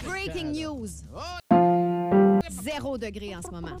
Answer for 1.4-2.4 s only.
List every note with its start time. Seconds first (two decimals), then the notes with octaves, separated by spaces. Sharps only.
1.51 F3 F4
2.11 G3 G4